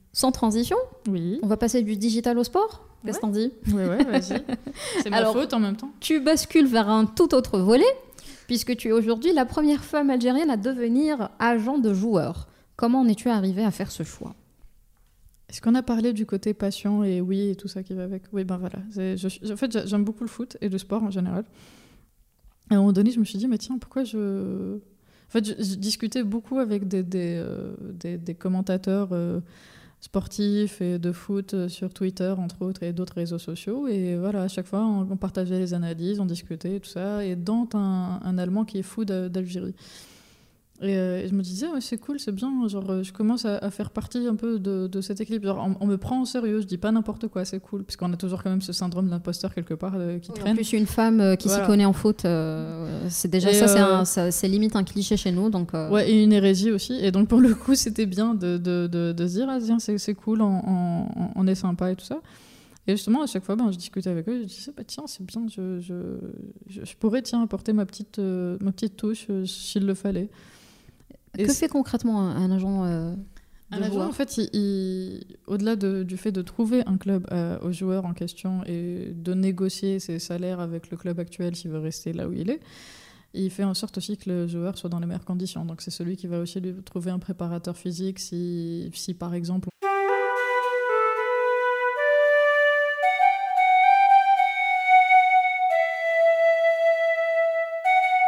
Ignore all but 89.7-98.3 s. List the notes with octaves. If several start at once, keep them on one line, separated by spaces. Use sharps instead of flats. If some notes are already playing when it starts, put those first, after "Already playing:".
G4
B4
B4
B4
A4
B4
D5
F#5
G5
F#5
G5
G5
F#5
E5
F#5
F#5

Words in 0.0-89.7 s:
Sans transition, oui. on va passer du digital au sport Qu'est-ce que t'en dis Oui, ouais, vas-y. C'est ma faute en même temps. Tu bascules vers un tout autre volet, puisque tu es aujourd'hui la première femme algérienne à devenir agent de joueur. Comment en es-tu arrivée à faire ce choix? Est-ce qu'on a parlé du côté passion et oui et tout ça qui va avec? Oui, ben voilà. Je, en fait, j'aime beaucoup le foot et le sport en général. à un moment donné, je me suis dit, mais tiens, pourquoi je. En fait, je, discutais beaucoup avec des, des, euh, des, commentateurs. Euh, sportifs et de foot euh, sur Twitter, entre autres, et d'autres réseaux sociaux. Et voilà, à chaque fois, on, partageait les analyses, on discutait, tout ça, et dont un, un Allemand qui est fou d'Algérie. Euh, et, je me disais, ouais, c'est cool, c'est bien. Genre, euh, je commence à, faire partie un peu de, de cette équipe. Genre, on, me prend au sérieux, je dis pas n'importe quoi, c'est cool. Puisqu'on a toujours quand même ce syndrome d'imposteur quelque part euh, qui traîne. En plus, une femme qui s'y connaît en foot, c'est déjà ça, c'est limite un cliché chez nous. Donc, Ouais, et une hérésie aussi. Et donc, pour le coup, c'était bien de, de, de, se dire, ah, c'est cool, on, on, est sympa et tout ça. Et justement, à chaque fois, ben, je discutais avec eux, je disais, bah, tiens, c'est bien, je, je, je, pourrais tiens, apporter ma petite, ma petite touche s'il le fallait que fait concrètement un, agent euh, un agent, en fait, au-delà du fait de trouver un club euh, aux joueurs en question et de négocier ses salaires avec le club actuel s'il veut rester là où il est, il fait en sorte aussi que le joueur soit dans les meilleures conditions. Donc c'est celui qui va aussi lui trouver un préparateur physique si, si par exemple,